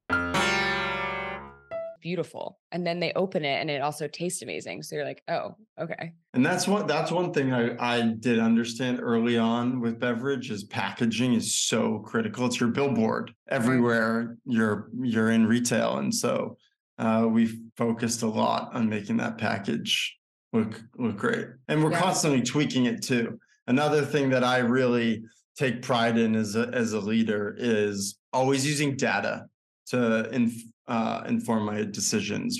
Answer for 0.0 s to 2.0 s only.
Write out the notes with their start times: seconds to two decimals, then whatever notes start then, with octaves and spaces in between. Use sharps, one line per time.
0.10 F2 F6
0.34 C#2 F#3 G3 F4
1.71 E5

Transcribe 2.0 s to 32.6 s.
beautiful, and then they open it and it also tastes amazing. So you're like, oh, okay, And that's one that's one thing I, I did understand early on with beverage is packaging is so critical. It's your billboard everywhere you're you're in retail. And so uh, we focused a lot on making that package look look great. And we're Yeah. constantly tweaking it too. Another thing that I really take pride in as a as a leader is always using data to inf- uh, inform my decisions.